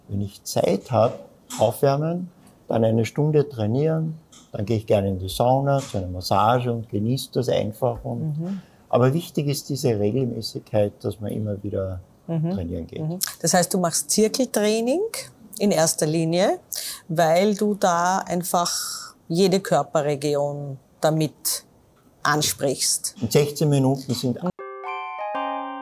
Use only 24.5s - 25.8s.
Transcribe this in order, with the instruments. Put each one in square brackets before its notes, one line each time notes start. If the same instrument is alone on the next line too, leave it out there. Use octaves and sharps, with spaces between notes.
[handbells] G4 C5
F#5 A5 C6 D7
D#5 G#5
C#4 C5 G5 A#5 C6 D6